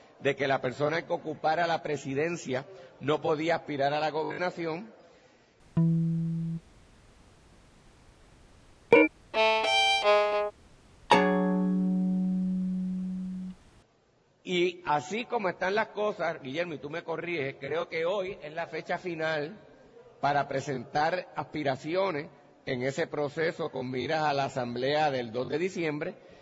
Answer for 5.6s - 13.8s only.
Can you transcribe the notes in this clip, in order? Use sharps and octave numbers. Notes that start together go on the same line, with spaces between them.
E3
D#4 A#4 B4 C#5 D7
A3
G5
G#3
F#3 D4 G#4 C#5 A5 A#5